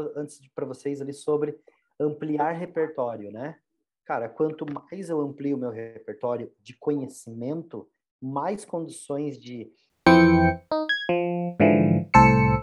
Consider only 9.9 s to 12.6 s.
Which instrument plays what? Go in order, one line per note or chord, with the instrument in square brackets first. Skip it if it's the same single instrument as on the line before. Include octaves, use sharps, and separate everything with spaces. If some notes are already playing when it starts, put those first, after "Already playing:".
[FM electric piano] F2 E3 C4 E4 G5 C#7
D#4
G#6
F3
G#2 D3 E3 F3
C2 A2 A4 C5 E6 C#7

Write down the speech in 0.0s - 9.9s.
antes para vocês ali sobre ampliar repertório, né? Cara, quanto mais eu amplio o meu repertório de conhecimento, mais condições de.